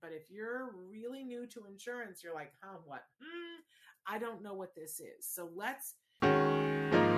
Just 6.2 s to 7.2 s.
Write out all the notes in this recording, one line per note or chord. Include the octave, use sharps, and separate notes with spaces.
D#3 G#3 C#4 F#4
G#2 F3 A#3 D#4